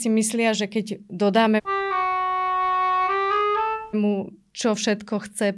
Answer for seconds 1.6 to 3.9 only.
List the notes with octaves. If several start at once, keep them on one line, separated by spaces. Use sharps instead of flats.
G4
F#4
G4
G#4
A4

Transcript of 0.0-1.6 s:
si myslia, že keď dodáme